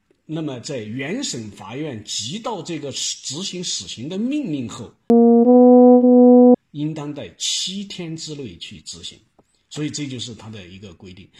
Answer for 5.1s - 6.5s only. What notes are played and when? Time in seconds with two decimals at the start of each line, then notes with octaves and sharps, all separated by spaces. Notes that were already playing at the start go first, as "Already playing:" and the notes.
Already playing: A#3
5.45 B3
6.03 B3